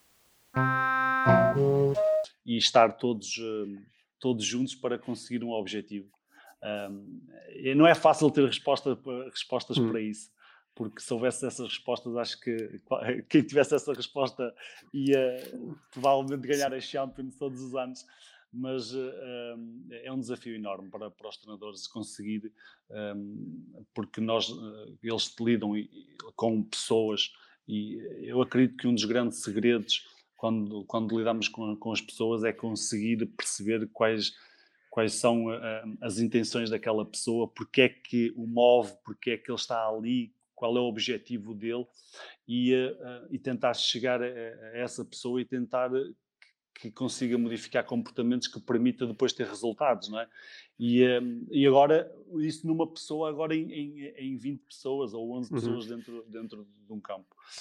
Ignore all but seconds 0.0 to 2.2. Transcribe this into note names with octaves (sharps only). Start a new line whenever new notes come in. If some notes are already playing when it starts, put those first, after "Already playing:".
C3 C4
B1 A#2 F#3 E5
C#3
D#5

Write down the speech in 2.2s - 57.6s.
e estar todos, uh, todos juntos para conseguir um objetivo. Um, não é fácil ter resposta, respostas uhum. para isso porque se houvesse essas respostas, acho que quem tivesse essa resposta ia provavelmente ganhar a Champions todos os anos mas um, é um desafio enorme para, para os treinadores conseguir, um, porque nós, eles lidam com pessoas e eu acredito que um dos grandes segredos quando, quando lidamos com, com as pessoas é conseguir perceber quais quais são uh, as intenções daquela pessoa, porque é que o move, porque é que ele está ali, qual é o objetivo dele e, uh, e tentar chegar a, a, essa pessoa e tentar que consiga modificar comportamentos que permita depois ter resultados, não é? E, um, e agora, isso numa pessoa, agora em, em, em 20 pessoas ou 11 uhum. pessoas dentro, dentro de um campo.